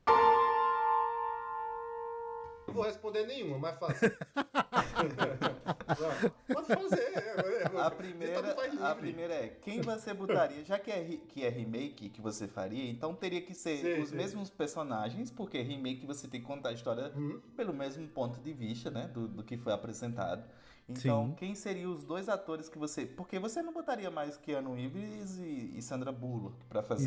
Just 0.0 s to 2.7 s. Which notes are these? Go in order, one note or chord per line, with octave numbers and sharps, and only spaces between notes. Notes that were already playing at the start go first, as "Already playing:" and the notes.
A#4 A5 C6 D6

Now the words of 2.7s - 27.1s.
vou responder nenhuma, mas. Vai, Pode fazer, é, é, a, primeira, a primeira é, quem você botaria, já que é, que é remake que você faria, então teria que ser os mesmos personagens, porque remake você tem que contar a história uhum. pelo mesmo ponto de vista, né, do, do que foi apresentado. Então, Sim. quem seriam os dois atores que você. Porque você não botaria mais Keanu Reeves e, e Sandra Bullock pra fazer.